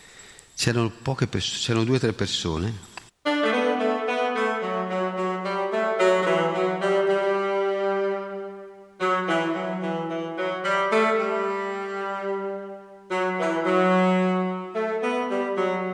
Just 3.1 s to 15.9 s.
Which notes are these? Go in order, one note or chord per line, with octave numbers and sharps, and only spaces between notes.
D4
A3
B3
A3
B3
A3
F#3
F#3
F#3
G3
A3
F#3
F#3
E3
F#3
G3
G3
F#3
E3
F#3
E3
E3
F#3
G3
A3
G3
F#3
E3
F#3
A3
B3
G3
F#3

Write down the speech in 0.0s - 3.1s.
c'erano, poche pers- c'erano due o tre persone.